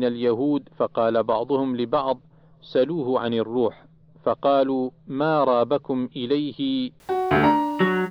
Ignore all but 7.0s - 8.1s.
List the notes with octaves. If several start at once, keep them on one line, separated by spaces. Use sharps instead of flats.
F#4
D2 A3
D4 A#5
F#3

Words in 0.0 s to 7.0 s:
اليهود فقال بعضهم لبعض سلوه عن الروح فقالوا ما رابكم إليه